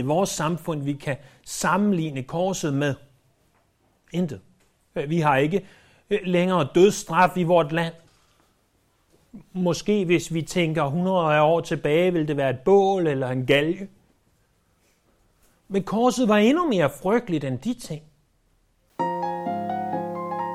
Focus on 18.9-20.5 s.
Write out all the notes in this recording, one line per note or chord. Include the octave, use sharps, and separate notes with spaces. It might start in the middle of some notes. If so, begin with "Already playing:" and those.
F3 A#5
G#5
G#2 F5
F#5
F3 G#5
C6
G#5
A#5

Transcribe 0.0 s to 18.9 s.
vores samfund, vi kan sammenligne korset med. Intet. Øh, vi har ikke øh, længere dødsstraf i vort land. Måske hvis vi tænker 100 år tilbage, vil det være et bål eller en galge. Men korset var endnu mere frygteligt end de ting.